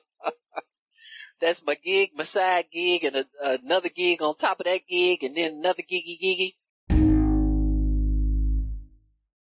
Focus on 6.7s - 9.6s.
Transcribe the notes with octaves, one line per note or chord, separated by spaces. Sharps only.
G#1 D#4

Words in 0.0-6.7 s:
That's my gig, my side gig, and a, another gig on top of that gig, and then another giggy giggy.